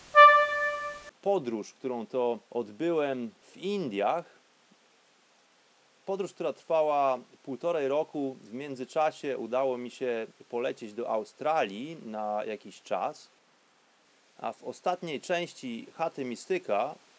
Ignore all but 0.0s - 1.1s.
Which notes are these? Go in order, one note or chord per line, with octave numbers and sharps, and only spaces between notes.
D5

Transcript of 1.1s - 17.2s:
podróż, którą to odbyłem w Indiach. Podróż, która trwała półtorej roku, w międzyczasie udało mi się polecieć do Australii na jakiś czas, a w ostatniej części chaty Mistyka